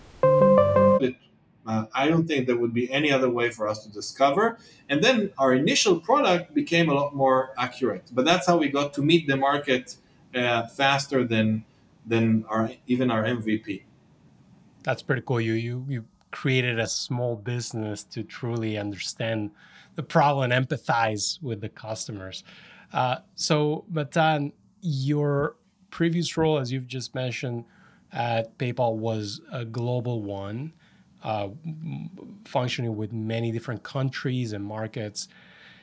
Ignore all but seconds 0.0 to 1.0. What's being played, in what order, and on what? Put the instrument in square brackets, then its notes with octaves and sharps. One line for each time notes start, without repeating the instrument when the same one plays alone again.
[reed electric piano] D3 C5
G3 C5
G2 D5
G3 C5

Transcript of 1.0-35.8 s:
that uh, I don't think there would be any other way for us to discover. And then our initial product became a lot more accurate. But that's how we got to meet the market uh, faster than than our even our MVP. That's pretty cool. You you you created a small business to truly understand the problem and empathize with the customers. Uh, so, Matan, your previous role, as you've just mentioned, at PayPal was a global one, uh, functioning with many different countries and markets.